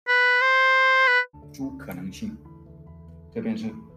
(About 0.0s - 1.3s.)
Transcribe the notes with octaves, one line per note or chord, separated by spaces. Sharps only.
B4
C5
B4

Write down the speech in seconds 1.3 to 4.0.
诸可能性，这便是